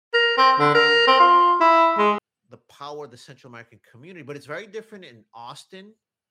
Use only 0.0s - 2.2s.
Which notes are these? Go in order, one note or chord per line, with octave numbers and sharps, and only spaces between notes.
A#4
C4
D3
A#4
C4
F4
E4
G#3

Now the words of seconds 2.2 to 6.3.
the power of the Central American community, but it's very different in Austin.